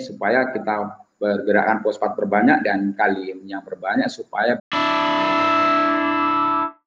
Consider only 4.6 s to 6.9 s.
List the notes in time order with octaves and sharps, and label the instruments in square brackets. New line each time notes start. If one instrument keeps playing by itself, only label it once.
[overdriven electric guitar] D4 E4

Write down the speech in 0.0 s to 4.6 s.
supaya kita bergerakan fosfat berbanyak dan kaliumnya berbanyak supaya